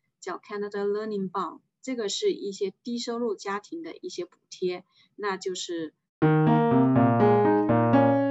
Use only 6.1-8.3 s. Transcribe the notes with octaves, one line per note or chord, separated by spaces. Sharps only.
D#3
A#3
C3
A#2
G#3
D#4
A#2
C#4